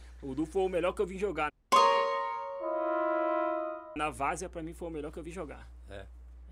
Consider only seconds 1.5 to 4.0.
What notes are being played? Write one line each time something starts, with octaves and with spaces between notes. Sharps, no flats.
A#4 C#5 C6 D#6
E4 F4 D#5